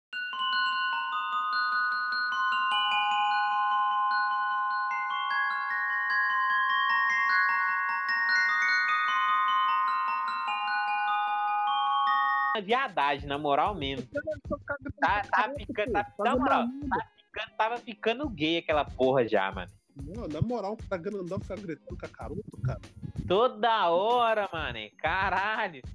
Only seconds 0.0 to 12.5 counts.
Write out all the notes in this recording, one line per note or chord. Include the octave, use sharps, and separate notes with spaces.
F#6 F7
C6
F#7
F#6
F7
F#6
A#5
D#6
D#6
F#6
F#6
F#6
F#6
C6
F6 F7
G#5 F#7
G#5 D#7
C6 D#7
F#6
C6
C6
C6
F#6
C6
C6
F#6
A#5 C7
C#6
A#5 G#6
F6
F#6 A#6
C6
C6 G#6
C6
C#6 G#6
C#6 A#6
A#5 A#6
C#6 C7
F#6 G#6
A#5
A#5
A#5
A#5 A#6
F#6
C7
D#6
C#7
F#6
D#6 D#7
C6
D#6
C6
A#5
F6
A#5
F6
G#5 F7
F#6
G#5
D#6
G#5
G#5
C#6
C#6
D#6 A#6
D#6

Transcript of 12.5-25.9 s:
a viadagem, na moral mesmo. Tá, tá ficando. Tá, na moral, tá ficando, tava ficando gay aquela porra já, mano. Não, na moral, pra grandão ficar gritando com a caroto, cara. Toda hora, mano. Caralho.